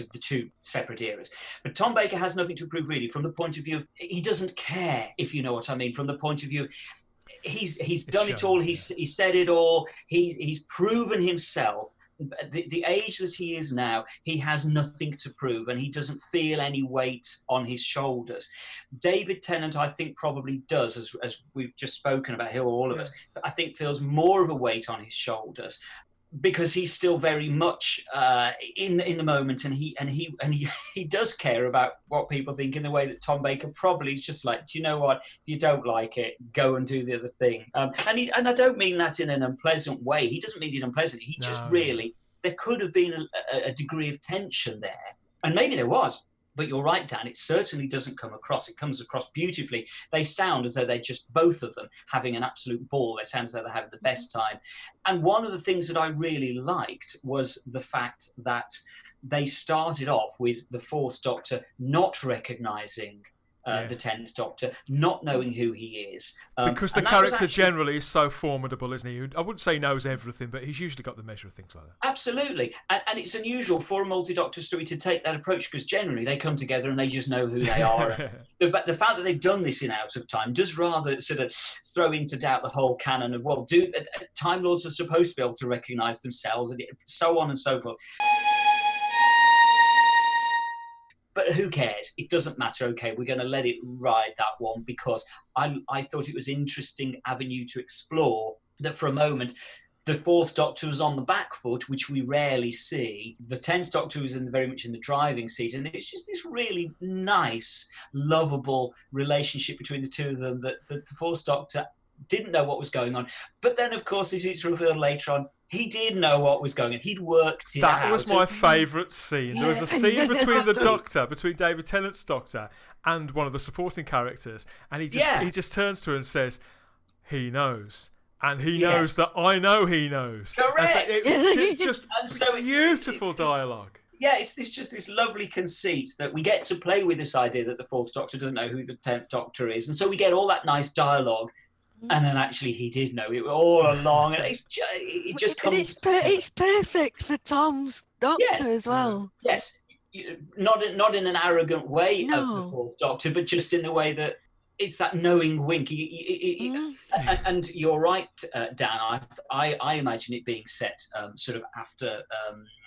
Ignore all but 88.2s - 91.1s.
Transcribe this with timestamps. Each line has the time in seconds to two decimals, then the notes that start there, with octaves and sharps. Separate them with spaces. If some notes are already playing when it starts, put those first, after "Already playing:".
Already playing: G#5
89.12 A#5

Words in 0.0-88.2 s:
of the two separate eras. But Tom Baker has nothing to prove really from the point of view of he doesn't care, if you know what I mean, from the point of view he's he's done it all. He's he said it all. He's he's proven himself. The, the age that he is now, he has nothing to prove, and he doesn't feel any weight on his shoulders. David Tennant, I think, probably does, as, as we've just spoken about here, all of yeah. us. I think feels more of a weight on his shoulders because he's still very much uh, in in the moment, and he and he and he, he does care about what people think in the way that Tom Baker probably is just like, do you know what? If you don't like it, go and do the other thing. Um, and he, and I don't mean that in an unpleasant way. He doesn't mean it unpleasantly. He no. just really there could have been a, a degree of tension there, and maybe there was. But you're right, Dan. It certainly doesn't come across. It comes across beautifully. They sound as though they're just both of them having an absolute ball. They sound as though they're having the best mm-hmm. time. And one of the things that I really liked was the fact that they started off with the Fourth Doctor not recognizing uh, Yeah. the Tenth Doctor, not knowing who he is. Um, because the and that was character actually- generally is so formidable, isn't he? I wouldn't say knows everything, but he's usually got the measure of things like that. Absolutely, and, and it's unusual for a multi-doctor story to take that approach because generally they come together and they just know who they are. the, but the fact that they've done this in Out of Time does rather sort of throw into doubt the whole canon of well, do uh, Time Lords are supposed to be able to recognise themselves and so on and so forth.